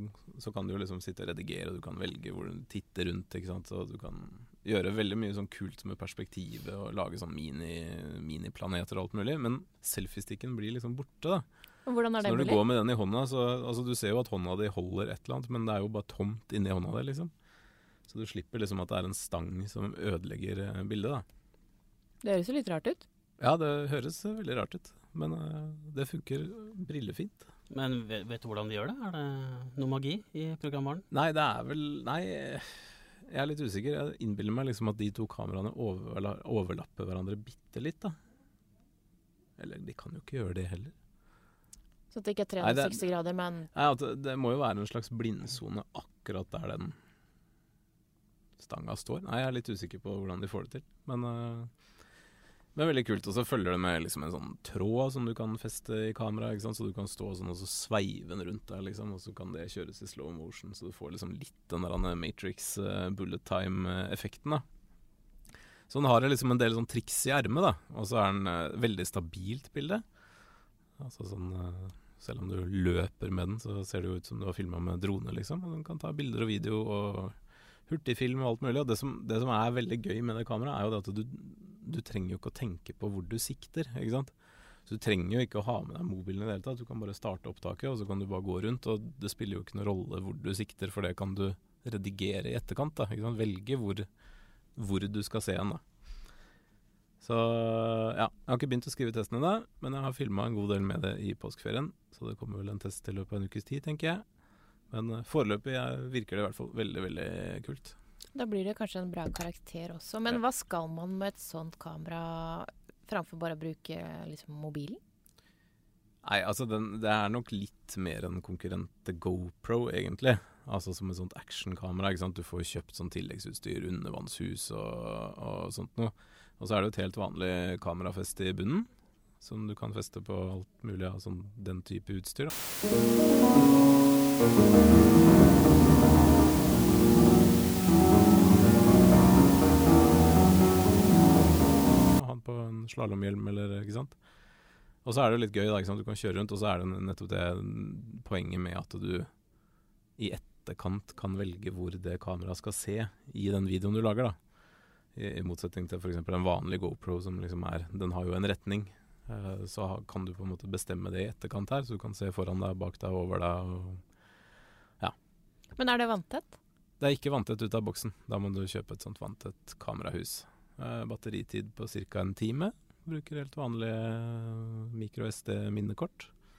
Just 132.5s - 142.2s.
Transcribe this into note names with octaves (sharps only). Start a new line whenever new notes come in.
G#3
A#2 A#3
D#4
C#4
B3
C#3 C#4
A#2 A#3
G#2 G#3
D#2 D#3
E2 E3
E2 E3
B1 B2
C#2 C#3
D#2 D#3
B2
C#2 C#3
D#2 D#3
D#2 D#3
C#2 C#3
D#2 D#3
B1 B2
A#2
G#2
A#2
E2 E3
F#2 F#3
F#3
E2 E3
F#2 F#3
G#2 G#3
F#2 F#3
F#2 F#3
G#2
A#2
A#2
B1 B2
C#2 C#3
C#2 C#3
D#2 D#3
E2 E3
E2 E3
F#2 F#3
F#2 F#3
F#3
G#2 G#3
F#2 F#3
E2 E3
C#2 C#3
D#2 D#3
C#2 C#3
B1 B2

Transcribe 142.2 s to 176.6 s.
Da. Ha på en slalåmhjelm eller ikke sant. Og så er det jo litt gøy, da. Du kan kjøre rundt, og så er det nettopp det poenget med at du i etterkant kan velge hvor det kameraet skal se i den videoen du lager, da. I, i motsetning til f.eks. en vanlig GoPro som liksom er Den har jo en retning. Eh, så kan du på en måte bestemme det i etterkant her, så du kan se foran deg, bak deg, over deg. og ja. Men er det vanntett? Det er ikke vanntett ut av boksen. Da må du kjøpe et sånt vanntett kamerahus. Eh, batteritid på ca. en time. Bruker helt vanlige micro-SD-minnekort.